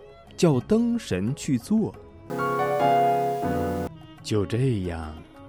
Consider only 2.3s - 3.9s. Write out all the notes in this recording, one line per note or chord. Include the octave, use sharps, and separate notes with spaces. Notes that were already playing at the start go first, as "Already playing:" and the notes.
Already playing: C#3 F3 B3
C#6 F6
D5 F#5
C#3 F3 B3 F5 G#5
F2 D3 F#3 B3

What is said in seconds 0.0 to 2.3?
叫灯神去做。